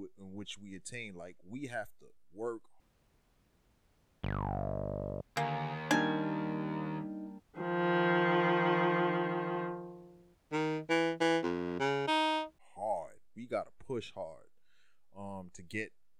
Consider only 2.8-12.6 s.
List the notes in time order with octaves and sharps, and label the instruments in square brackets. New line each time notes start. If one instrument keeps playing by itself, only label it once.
[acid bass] G1
[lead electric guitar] D#2 [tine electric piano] D3 G#5 [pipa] A#3
[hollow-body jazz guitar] G3 A#3 D4 [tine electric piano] D#4 [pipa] G#5
[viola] D#3 F3
[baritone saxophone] D#3
E3
E3
F2
C#3
D#4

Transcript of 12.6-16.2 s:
hard we got to push hard um to get